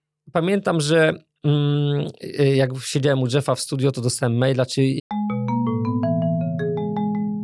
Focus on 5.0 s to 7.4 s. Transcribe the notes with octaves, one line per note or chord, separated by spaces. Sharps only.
G#3
B2
A#3
A2
B3
E3
E3
C#3
G#4
G#3
G#3
G#3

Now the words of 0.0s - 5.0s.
pamiętam, że jak siedziałem u Jeffa w studio, to dostałem maila, czy